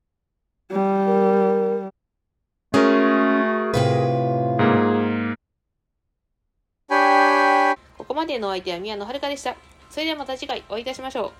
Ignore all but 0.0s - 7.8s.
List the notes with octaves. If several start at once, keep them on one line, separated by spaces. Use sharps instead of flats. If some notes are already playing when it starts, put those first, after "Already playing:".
G3
A#4
G#3 A3 C#4 F#4 G#4 A#4
A2 C3 F4 B4
G#2 A#3 G#4
D4 G4 C#5 G5 G#5 B5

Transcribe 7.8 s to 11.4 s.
ここまでのお相手は宮野遥でした。それではまた次回お会いいたしましょう。